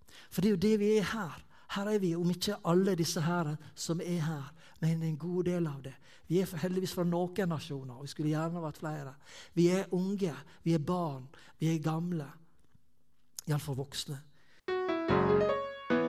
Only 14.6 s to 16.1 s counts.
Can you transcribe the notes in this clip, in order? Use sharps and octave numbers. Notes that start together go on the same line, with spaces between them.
F#4
E4
F#1 F#2 C#3 G#3 F#4
G#4
D#5
C#5
E3 B3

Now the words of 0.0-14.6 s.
For det er jo det vi er her. Her er vi, om ikke alle disse her som er her, men en god del av det. Vi er heldigvis fra noen nasjoner, og vi skulle gjerne vært flere. Vi er unge, vi er barn, vi er gamle. Iallfall voksne.